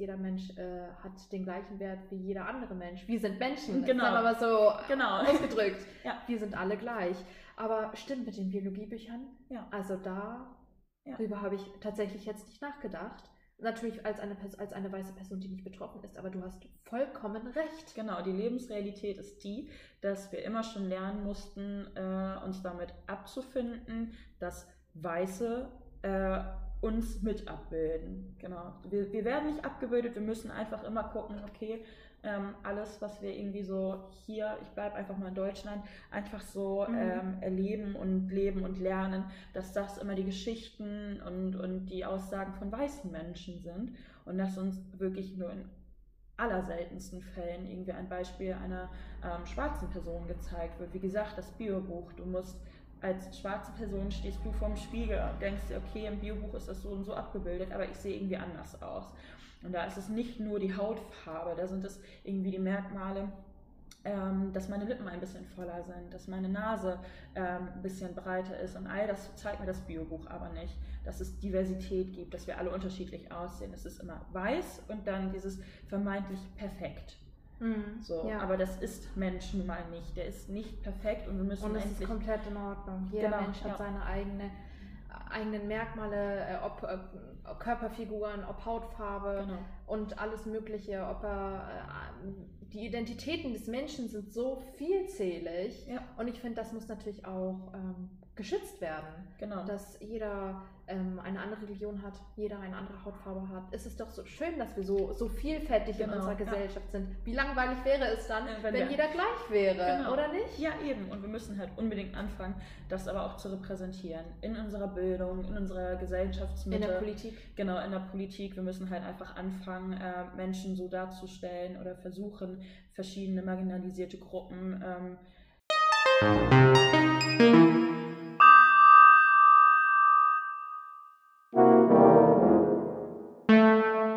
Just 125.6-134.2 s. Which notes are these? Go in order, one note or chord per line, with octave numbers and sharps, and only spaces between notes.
D#5
A5
C5
G#2
A#1
C3
A#5
D#4
D#7
A#3
E3
D6 D#6 G6
C3 A#3 E4 F#4
E2 C3 D#3 G3 A3 A#3
E2 G#2 F3
A3